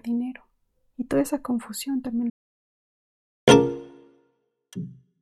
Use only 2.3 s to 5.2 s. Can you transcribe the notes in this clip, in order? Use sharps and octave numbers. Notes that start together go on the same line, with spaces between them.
C#2 F4 A#4 A5 D6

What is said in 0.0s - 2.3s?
dinero. Y toda esa confusión también